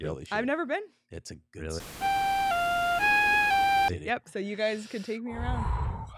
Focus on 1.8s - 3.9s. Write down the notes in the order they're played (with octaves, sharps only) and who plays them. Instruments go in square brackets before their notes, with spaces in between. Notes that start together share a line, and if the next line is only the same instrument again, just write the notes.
[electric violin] G5
F5
G#5
G5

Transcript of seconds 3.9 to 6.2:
city. Yep. So you guys could take me around.